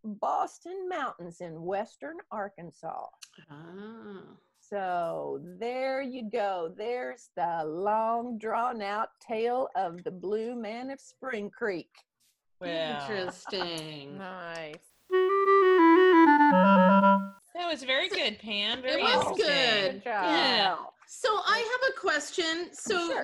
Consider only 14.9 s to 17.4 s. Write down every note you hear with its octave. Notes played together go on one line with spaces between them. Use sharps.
F#4
G4
G4
F#4
E4
F#4
E4
D4
D4
F#3
G3
F#3
G3
G3